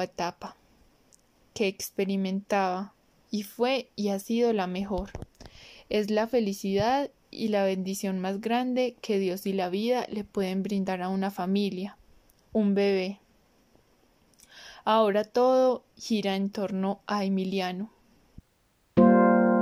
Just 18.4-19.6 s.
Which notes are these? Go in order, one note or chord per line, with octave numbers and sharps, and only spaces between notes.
G3 A#3 F4 C5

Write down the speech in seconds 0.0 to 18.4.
etapa que experimentaba y fue y ha sido la mejor. Es la felicidad y la bendición más grande que Dios y la vida le pueden brindar a una familia, un bebé. Ahora todo gira en torno a Emiliano.